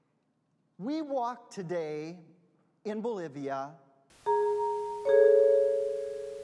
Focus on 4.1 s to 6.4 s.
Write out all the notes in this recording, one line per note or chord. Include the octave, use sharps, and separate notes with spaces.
G#4 A#5
G#4 A4 C#5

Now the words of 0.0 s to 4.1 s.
We walk today in Bolivia